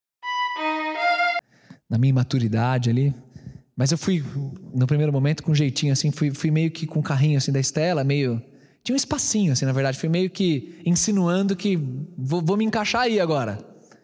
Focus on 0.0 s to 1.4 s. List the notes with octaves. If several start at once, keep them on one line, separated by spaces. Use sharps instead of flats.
B5
D#4
F5